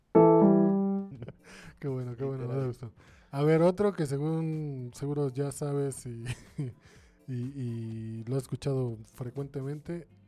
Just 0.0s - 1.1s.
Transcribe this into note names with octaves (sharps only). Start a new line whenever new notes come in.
E3 A4
G3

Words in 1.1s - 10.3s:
Qué bueno, qué bueno, me gustó. A ver, otro que según seguro ya sabes y, y, y lo has escuchado frecuentemente